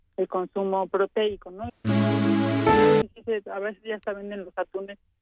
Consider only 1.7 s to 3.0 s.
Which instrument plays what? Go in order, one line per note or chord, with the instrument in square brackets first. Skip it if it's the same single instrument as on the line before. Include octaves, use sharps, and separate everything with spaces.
[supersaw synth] A2 G#3 C#4 E4
[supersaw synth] D3 G#3 B3 D4 [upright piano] A4